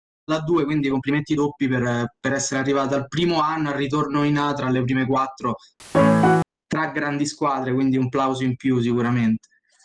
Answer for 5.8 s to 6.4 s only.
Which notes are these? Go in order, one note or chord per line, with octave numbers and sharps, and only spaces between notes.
A2 E3 C#4 C#5
E3 F#4 F#5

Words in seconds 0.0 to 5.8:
da 2, quindi complimenti doppi per, per, essere arrivata al primo anno, al ritorno in A tra le prime quattro,